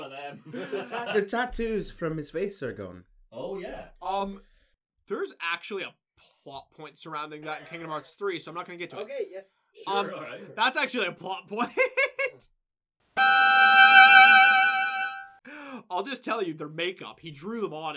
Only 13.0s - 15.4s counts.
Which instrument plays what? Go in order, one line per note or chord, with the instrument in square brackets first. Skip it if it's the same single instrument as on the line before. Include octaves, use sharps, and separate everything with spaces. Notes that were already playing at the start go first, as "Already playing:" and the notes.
[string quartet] G5 E6 F#6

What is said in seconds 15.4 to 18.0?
I'll just tell you their makeup. He drew them on